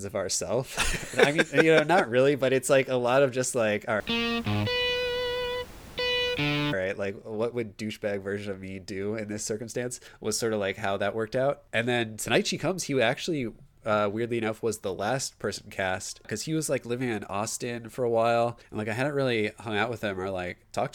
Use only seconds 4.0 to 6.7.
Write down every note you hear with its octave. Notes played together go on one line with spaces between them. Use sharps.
A#3
G#2
B4
B4
D3